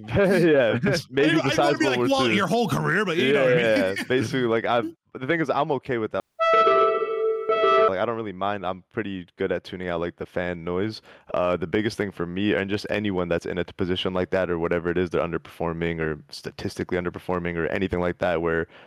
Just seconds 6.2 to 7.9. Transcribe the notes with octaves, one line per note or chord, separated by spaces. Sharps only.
E5
A4
G4
A4
A4
A4 E5
G4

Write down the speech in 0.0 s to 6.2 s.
yeah, maybe I besides wanna be World like, War well, II. your whole career, but you yeah, know what I mean. yeah, basically like I've but the thing is I'm okay with that.